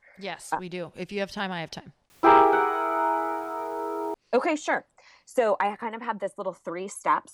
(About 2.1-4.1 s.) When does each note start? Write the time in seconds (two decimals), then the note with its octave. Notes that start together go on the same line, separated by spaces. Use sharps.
2.23 E4 G4 G#4 A#4
2.53 F#5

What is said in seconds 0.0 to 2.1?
Yes, uh, we do. If you have time, I have time.